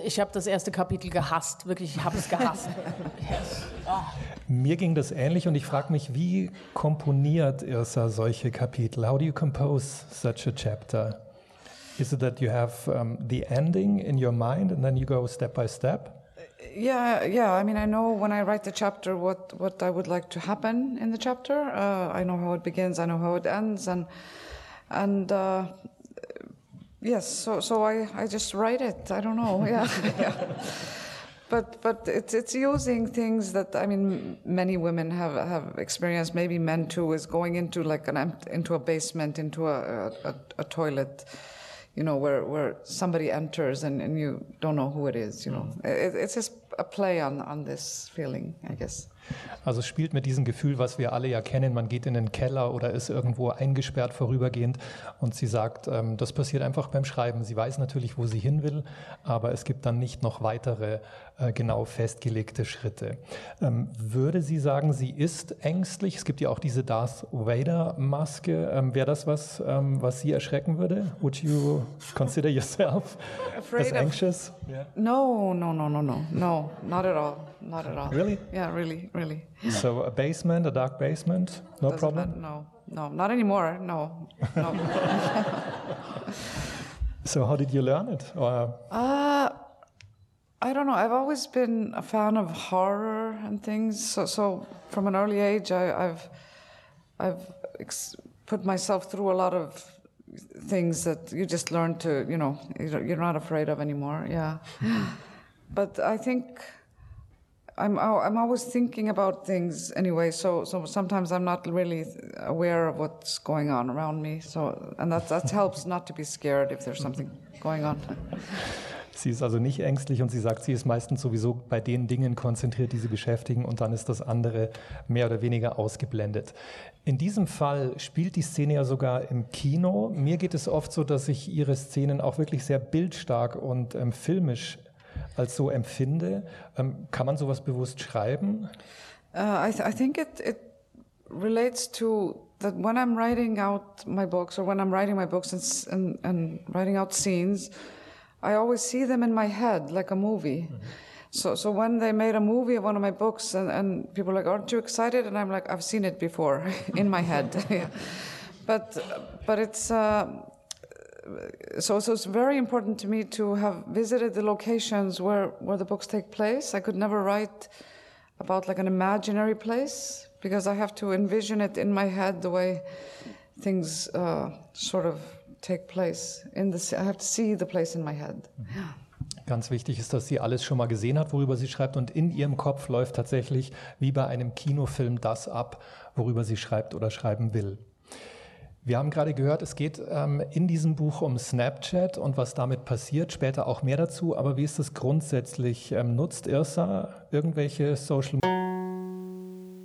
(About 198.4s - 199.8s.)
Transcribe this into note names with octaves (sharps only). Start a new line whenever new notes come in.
F#3